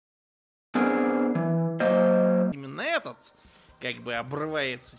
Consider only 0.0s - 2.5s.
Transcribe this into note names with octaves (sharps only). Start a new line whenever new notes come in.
B3 C4 D4 G#4 A#4
E3
F#3 A#3 C5 D#5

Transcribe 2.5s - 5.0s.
именно этот как бы обрывается